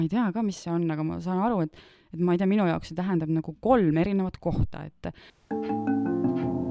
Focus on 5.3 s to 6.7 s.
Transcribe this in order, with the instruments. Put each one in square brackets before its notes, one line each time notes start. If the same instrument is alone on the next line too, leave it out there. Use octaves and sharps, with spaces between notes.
[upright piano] A3 [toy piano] D4
[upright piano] A2 [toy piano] D4
[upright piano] A2 [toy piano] C#4
[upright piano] F3 [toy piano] C#4
[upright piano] C3 [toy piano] D4
[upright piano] E1 [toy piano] D4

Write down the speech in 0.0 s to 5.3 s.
ei tea ka, mis see on, aga ma saan aru, et et ma ei tea, minu jaoks see tähendab nagu kolm erinevat kohta, et